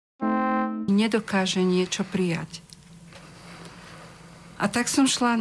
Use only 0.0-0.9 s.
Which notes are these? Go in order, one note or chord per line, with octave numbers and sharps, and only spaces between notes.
A3 C4 D#4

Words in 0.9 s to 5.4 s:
nedokáže niečo prijať. A tak som šla